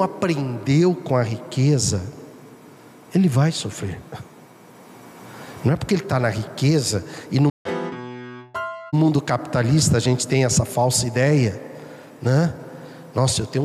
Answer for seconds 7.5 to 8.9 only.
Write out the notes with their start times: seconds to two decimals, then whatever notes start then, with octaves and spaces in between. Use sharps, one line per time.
7.65 E3 F3 G3 B3
7.92 B2
8.55 E5 C6 F6